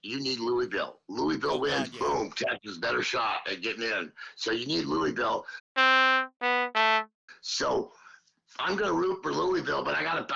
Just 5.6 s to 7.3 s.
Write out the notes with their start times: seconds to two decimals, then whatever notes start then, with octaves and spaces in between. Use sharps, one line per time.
5.77 C4
6.42 B3
6.75 A3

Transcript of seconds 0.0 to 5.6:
You need Louisville. Louisville wins. Boom. Texas better shot at getting in. So you need Louisville.